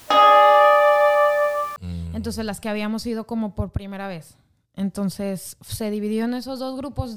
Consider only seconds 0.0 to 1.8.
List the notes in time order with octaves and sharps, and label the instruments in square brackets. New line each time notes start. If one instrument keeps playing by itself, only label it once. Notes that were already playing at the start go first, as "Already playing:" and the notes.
[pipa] G#4 [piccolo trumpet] D5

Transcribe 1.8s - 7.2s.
Mm. Entonces, las que habíamos ido como por primera vez. Entonces se dividió en esos dos grupos.